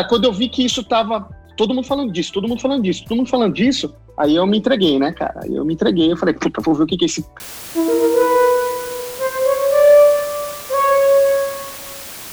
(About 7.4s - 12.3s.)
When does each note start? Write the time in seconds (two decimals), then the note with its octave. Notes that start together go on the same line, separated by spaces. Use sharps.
7.75 E4
7.88 A#4
8.01 A#4
8.14 B4
9.19 C5
9.45 C#5
9.70 D5
10.69 C5
10.74 C#5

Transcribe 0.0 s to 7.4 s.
quando eu vi que isso tava. Todo mundo falando disso, todo mundo falando disso, todo mundo falando disso, Aí eu me entreguei, né, cara? Aí eu me entreguei, eu falei, puta, vou ver o que, que é esse